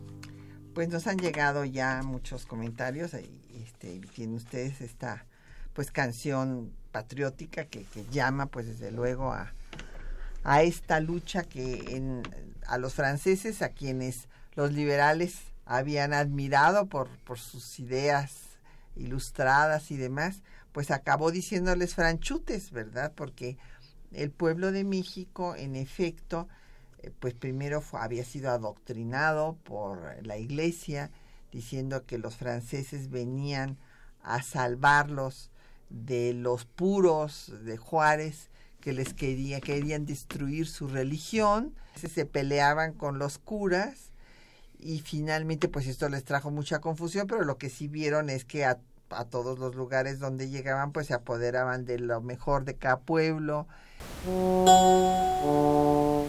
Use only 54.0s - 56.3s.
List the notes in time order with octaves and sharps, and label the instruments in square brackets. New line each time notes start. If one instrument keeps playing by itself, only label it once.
[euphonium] F#3
[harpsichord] F#4
[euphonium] D3